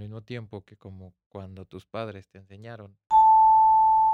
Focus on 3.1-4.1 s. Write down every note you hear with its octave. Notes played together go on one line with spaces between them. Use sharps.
A5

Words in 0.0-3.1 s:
mismo tiempo que como cuando tus padres te enseñaron